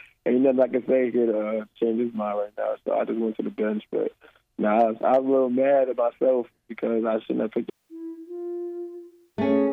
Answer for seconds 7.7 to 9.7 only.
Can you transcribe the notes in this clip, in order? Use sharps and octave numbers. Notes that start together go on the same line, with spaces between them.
E4
F4
A3 C#4 G#4